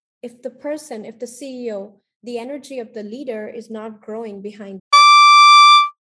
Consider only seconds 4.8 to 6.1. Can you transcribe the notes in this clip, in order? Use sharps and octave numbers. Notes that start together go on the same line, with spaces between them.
D6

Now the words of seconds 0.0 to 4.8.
If the person, if the CEO, the energy of the leader is not growing behind